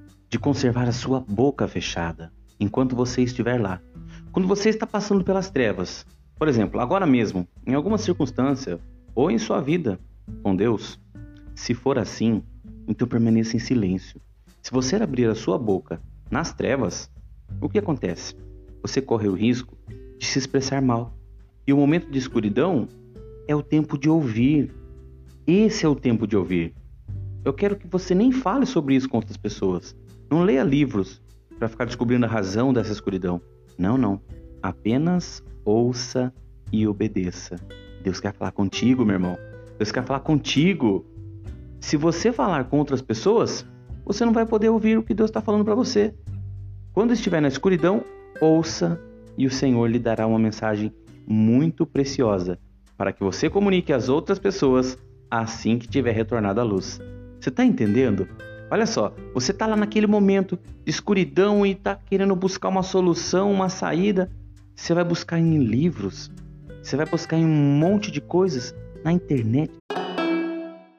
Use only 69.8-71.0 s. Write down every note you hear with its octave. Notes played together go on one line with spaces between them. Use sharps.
G#4
F#3 F#4
F#3 E4